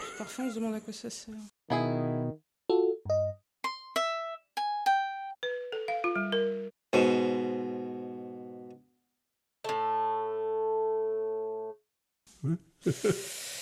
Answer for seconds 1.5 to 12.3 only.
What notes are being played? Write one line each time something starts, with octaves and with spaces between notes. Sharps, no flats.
B2 D#3 B3 E4 G#4
F4 F#4 A4
G2 D#5
C6
E5
G#5
G5
B4
A4
F5
F4
G3
A#4
G#2 B2 C5
A2 A3